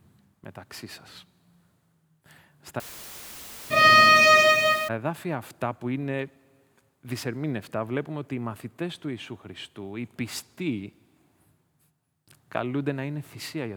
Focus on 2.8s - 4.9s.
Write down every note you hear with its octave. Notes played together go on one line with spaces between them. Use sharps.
D#5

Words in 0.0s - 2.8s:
μεταξύ σας. Στα